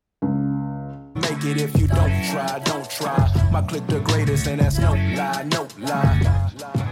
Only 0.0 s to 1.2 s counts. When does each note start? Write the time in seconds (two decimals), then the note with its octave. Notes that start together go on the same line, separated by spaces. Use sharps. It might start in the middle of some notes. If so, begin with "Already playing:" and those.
0.22 C#2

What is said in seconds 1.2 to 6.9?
make it if you don't try, don't try. My click the greatest, and that's no lie, no lie.